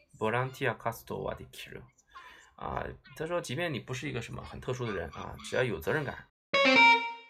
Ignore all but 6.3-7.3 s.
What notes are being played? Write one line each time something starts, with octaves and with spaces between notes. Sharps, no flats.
C#5
C4
A#4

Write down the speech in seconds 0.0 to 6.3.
ボランティア活動はできる。啊，他说，即便你不是一个什么很特殊的人啊，只要有责任感，